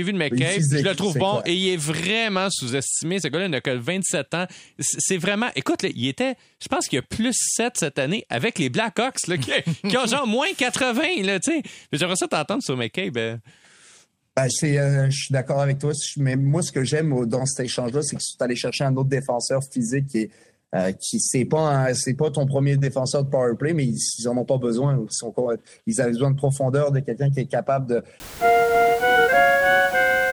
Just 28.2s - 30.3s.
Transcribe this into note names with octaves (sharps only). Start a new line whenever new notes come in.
A#4 F5
F5
B4 F#5
A#4
C5
C#5 F5
F#5
C5 F#5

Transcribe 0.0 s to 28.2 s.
vu de McCabe, je le trouve bon et il est vraiment sous-estimé. Ce gars-là n'a que 27 ans. C'est vraiment, écoute, là, il était, je pense qu'il y a plus 7 cette année avec les Blackhawks, là, qui, genre moins 80, là, tu sais. J'aimerais ça t'entendre sur McCabe. Ben, ben c'est, euh, je suis d'accord avec toi. Mais moi, ce que j'aime dans cet échange-là, c'est que tu es allé chercher un autre défenseur physique est euh, qui c'est pas c'est pas ton premier défenseur de power play, mais ils, ils en ont pas besoin. Ils, ils avaient besoin de profondeur de quelqu'un qui est capable de,